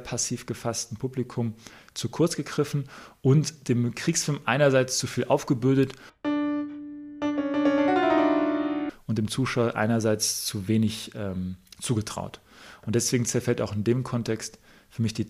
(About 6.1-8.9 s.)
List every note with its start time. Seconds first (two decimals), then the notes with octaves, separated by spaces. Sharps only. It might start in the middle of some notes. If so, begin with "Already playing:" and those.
6.25 D4
7.22 D4
7.38 C#4
7.54 D4
7.65 C#4
7.78 D4
7.88 F#4
7.96 F4
8.03 E4
8.10 D#4
8.18 D4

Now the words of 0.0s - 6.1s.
passiv gefassten Publikum zu kurz gegriffen und dem Kriegsfilm einerseits zu viel aufgebürdet